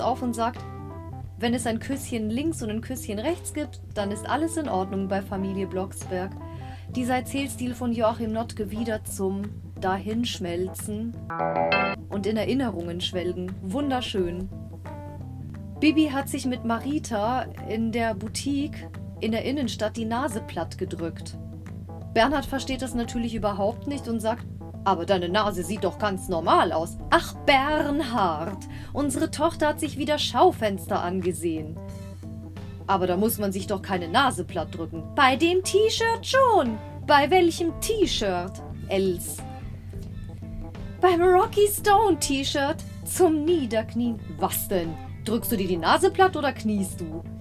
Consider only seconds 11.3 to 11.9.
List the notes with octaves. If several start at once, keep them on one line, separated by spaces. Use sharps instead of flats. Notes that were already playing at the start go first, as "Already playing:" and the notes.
Already playing: E3
E2
E2
G3 C5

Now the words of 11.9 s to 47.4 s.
und in Erinnerungen schwelgen. Wunderschön. Bibi hat sich mit Marita in der Boutique in der Innenstadt die Nase platt gedrückt. Bernhard versteht das natürlich überhaupt nicht und sagt, aber deine Nase sieht doch ganz normal aus. Ach, Bernhard, unsere Tochter hat sich wieder Schaufenster angesehen. Aber da muss man sich doch keine Nase platt drücken. Bei dem T-Shirt schon. Bei welchem T-Shirt? Els. Beim Rocky Stone T-Shirt zum Niederknien. Was denn? Drückst du dir die Nase platt oder kniest du?